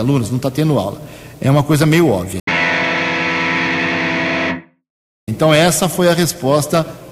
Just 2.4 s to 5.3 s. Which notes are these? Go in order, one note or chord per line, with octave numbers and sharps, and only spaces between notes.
F2 E3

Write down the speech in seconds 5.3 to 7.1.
Então, essa foi a resposta